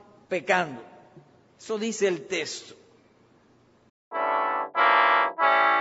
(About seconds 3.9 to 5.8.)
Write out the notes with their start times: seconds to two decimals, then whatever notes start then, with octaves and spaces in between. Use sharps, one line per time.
4.12 G2 D3 A3 C#4 E4
4.75 G2 F3 A#3 C#4 E4
5.39 A2 G3 C#4 E4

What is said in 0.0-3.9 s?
pecando. Eso dice el texto.